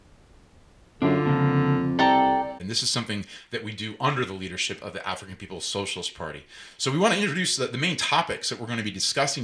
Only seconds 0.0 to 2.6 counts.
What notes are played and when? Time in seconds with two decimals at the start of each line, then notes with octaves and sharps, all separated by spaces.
1.02 F#2 D3 D4 F4
1.25 F2 C#3 A#3 D4
1.99 C2 A4 D5 G5 A#5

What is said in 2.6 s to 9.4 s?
And this is something that we do under the leadership of the African People's Socialist Party. So we want to introduce the, the main topics that we're going to be discussing